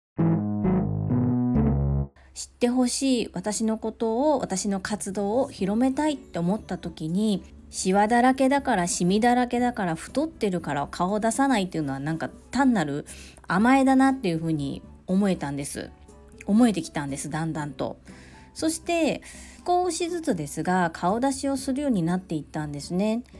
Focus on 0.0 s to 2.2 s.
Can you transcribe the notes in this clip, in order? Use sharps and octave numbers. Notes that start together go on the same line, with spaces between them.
G#2 E3
G#1 F#3
B2
C#2 A3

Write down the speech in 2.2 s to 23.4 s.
知ってほしい私のことを私の活動を広めたいって思った時にシワだらけだからシミだらけだから太ってるから顔を出さないっていうのはなんか単なる甘えだなっていうふうに思えたんです思えてきたんですだんだんとそして少しずつですが顔出しをするようになっていったんですね。